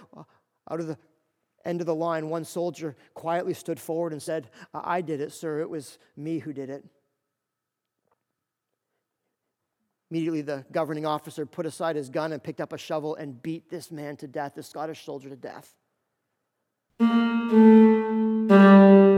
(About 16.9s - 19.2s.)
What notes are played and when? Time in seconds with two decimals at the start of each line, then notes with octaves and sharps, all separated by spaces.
17.00 A#3
17.50 A3
18.50 G3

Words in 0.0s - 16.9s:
uh, out of the end of the line, one soldier quietly stood forward and said, I did it, sir. It was me who did it. Immediately, the governing officer put aside his gun and picked up a shovel and beat this man to death, this Scottish soldier to death.